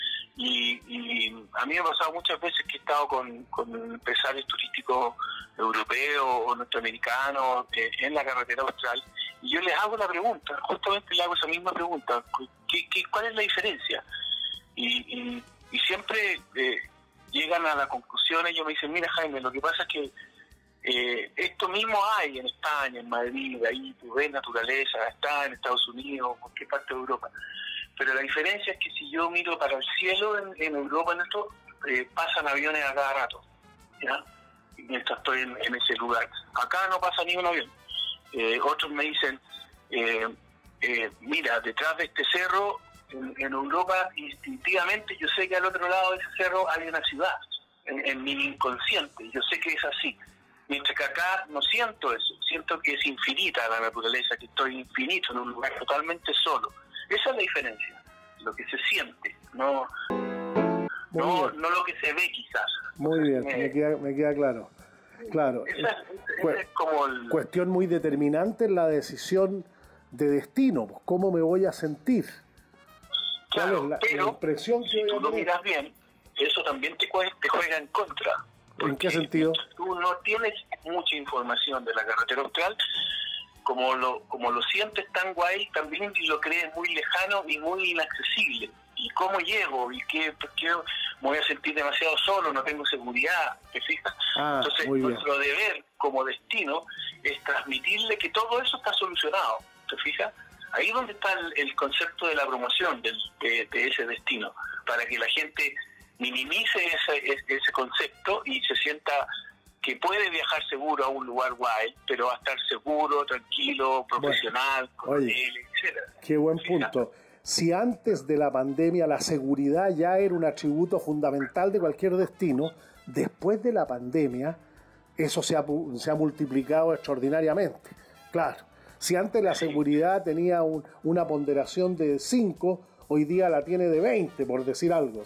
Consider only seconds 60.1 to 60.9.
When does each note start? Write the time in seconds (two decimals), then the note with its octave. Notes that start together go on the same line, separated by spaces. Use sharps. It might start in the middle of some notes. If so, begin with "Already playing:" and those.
Already playing: G3 B3 E4 G#4 C5
60.55 F3 A3 C#4 E4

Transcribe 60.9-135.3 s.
no, no, lo que se ve quizás. Muy bien, me, queda, me queda claro. Claro, esa, es como cuestión muy determinante en la decisión de destino, pues, cómo me voy a sentir. Claro, la, pero impresión que si tú lo miras bien, eso también te, te juega en contra. ¿En qué sentido? Tú no tienes mucha información de la carretera austral, como lo, como lo sientes tan guay, también lo crees muy lejano y muy inaccesible. ¿Y cómo llego? ¿Y qué, qué me voy a sentir demasiado solo? No tengo seguridad, ¿te fijas? Ah, Entonces, nuestro deber como destino es transmitirle que todo eso está solucionado, ¿te fijas? Ahí es donde está el, concepto de la promoción del, de, ese destino, para que la gente minimice ese, ese concepto y se sienta que puede viajar seguro a un lugar guay, pero va a estar seguro, tranquilo, profesional, con él, etc. Qué buen punto. Si antes de la pandemia la seguridad ya era un atributo fundamental de cualquier destino, después de la pandemia eso se ha, se ha multiplicado extraordinariamente. Claro, si antes la seguridad tenía una ponderación de 5, hoy día la tiene de 20, por decir algo.